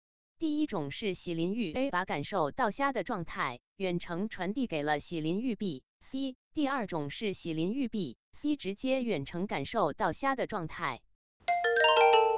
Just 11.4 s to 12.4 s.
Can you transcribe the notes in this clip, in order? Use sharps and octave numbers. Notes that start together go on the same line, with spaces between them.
F5
A#4 A6
G6
D#5 A#5
C6
A#4 G5 A5
A4 A5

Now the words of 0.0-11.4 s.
第一种是喜林玉 A 把感受到虾的状态远程传递给了喜林玉 B、C；第二种是喜林玉 B、C 直接远程感受到虾的状态。